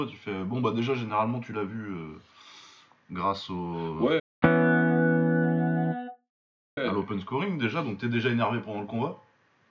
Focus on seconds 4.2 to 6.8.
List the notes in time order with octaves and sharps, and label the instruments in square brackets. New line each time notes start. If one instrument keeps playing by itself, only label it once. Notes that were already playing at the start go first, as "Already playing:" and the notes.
[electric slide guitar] E3 C#4 [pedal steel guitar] B3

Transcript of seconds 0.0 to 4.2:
et tu fais bon, bah déjà, généralement, tu l'as vu euh, grâce au, Ouais.